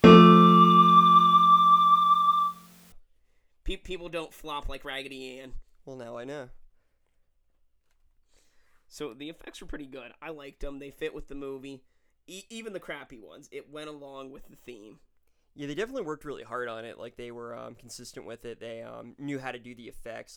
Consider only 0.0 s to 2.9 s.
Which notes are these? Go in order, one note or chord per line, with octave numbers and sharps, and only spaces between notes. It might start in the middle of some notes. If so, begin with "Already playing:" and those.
F3 A3 D6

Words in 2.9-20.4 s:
Oh. Pe- people don't flop like Raggedy Ann. Well, now I know. So the effects were pretty good. I liked them. They fit with the movie. E- even the crappy ones, it went along with the theme. Yeah, they definitely worked really hard on it. Like they were um, consistent with it. They um, knew how to do the effects.